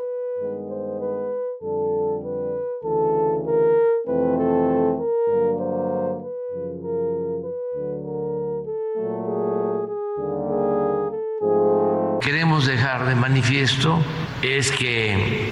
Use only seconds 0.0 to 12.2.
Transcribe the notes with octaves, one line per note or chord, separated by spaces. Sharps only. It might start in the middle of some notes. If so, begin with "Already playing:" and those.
Already playing: B4
G2 D#3 G#3 B3
C5
B4
F2 D3 G3 A4
B4
D2 C#3 E3 A4
A#4
F2 C3 E3 A3 C4 B4
A4
A#4
G2 D3 F#3 A#3
C5
B4
F#2 C#3 F3
A#4
B4
D2 D3 F#3
A#4
A4
A#2 F#3 A3
G#4
G#4
D#2 D3 G3 A#3
G#4
A4
G#2 F3 A3 C4 G#4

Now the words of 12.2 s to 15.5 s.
queremos dejar de manifiesto es que